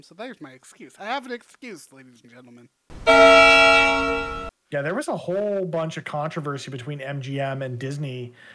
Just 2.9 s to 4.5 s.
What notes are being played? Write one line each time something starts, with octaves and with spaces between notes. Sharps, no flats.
C#4 A#4 E5